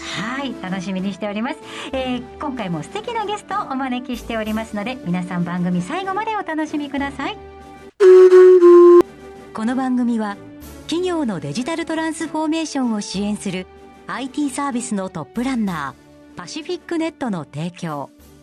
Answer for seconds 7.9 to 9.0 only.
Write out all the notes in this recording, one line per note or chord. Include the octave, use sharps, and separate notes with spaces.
G#4
F#4
F#4
F4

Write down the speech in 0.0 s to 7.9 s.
はい楽しみにしております、えー、今回も素敵なゲストをお招きしておりますので皆さん番組最後までお楽しみください。